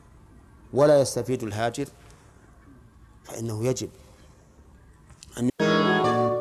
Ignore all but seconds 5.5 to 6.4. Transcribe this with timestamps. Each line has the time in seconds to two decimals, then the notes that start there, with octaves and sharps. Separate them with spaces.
5.60 A2 E3 G#3 D#4 A#4 G#6
5.86 F#4
6.04 A#2 D5